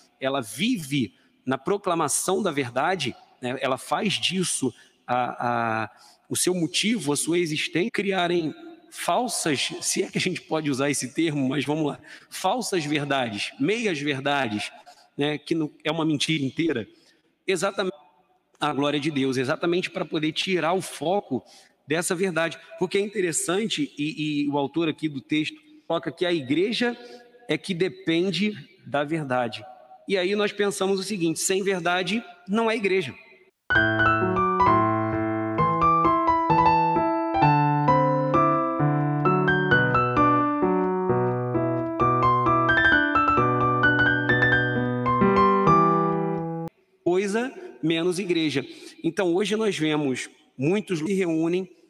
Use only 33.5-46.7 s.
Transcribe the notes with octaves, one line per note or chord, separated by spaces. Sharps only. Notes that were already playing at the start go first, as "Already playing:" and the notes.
F#6
A2 G6
F#6
E6
F#3
D6
B5
A2 C6
A2
E3 C6
D6
E4 C6
B5
E3 A5
B5
A5
E4
G5
D3 A5
C4 B5
E4 D6
D3
F#3 E6
G6
B2 F#6
E6
D4 D6
F#3
B2
E4
B2 D6
C6
E4 D6
G6
A6
G6
D4 F#6
E6
E6
B2 D6
D6
D4 F#6
F#6
G6
B2 A6
A6
G6
B3
C6
G3
C6
E3 D6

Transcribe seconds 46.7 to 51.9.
Coisa menos igreja. Então hoje nós vemos muitos se reúnem